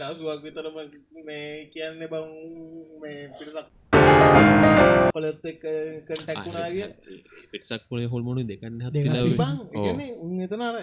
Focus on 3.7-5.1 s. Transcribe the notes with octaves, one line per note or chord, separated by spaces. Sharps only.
F1 D#2 D3 F3 G4
G#4
D#5
A#1 G#2 D#3 F5
D#5
C2 C3 F3 D5